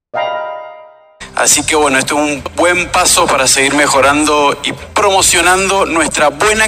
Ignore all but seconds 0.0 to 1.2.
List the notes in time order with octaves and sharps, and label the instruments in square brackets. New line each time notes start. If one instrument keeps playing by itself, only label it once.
[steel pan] D5 D#5 F5 G5 A#5 B5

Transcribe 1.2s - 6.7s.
Así que bueno, esto es un buen paso para seguir mejorando y promocionando nuestra buena